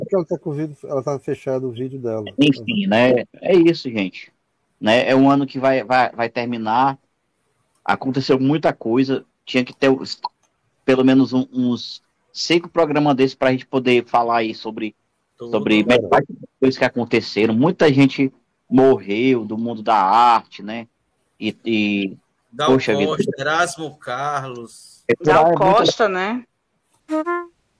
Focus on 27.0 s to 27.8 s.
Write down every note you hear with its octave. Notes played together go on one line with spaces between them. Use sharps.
D#4
F4